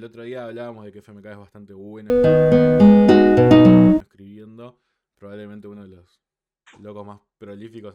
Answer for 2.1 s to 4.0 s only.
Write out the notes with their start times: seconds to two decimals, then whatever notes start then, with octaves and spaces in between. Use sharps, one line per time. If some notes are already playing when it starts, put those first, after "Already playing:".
Already playing: B3
2.24 D#3
2.52 B3
2.80 G#3
3.08 D#4 F#4
3.37 B2
3.51 D#4
3.65 F#3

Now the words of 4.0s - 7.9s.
escribiendo, probablemente uno de los locos más prolíficos